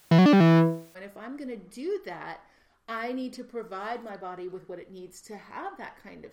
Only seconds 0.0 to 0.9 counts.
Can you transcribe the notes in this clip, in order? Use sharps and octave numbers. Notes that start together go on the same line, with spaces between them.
E3
F#3
D4
G3
E3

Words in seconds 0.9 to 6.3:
And if I'm going to do that, I need to provide my body with what it needs to have that kind of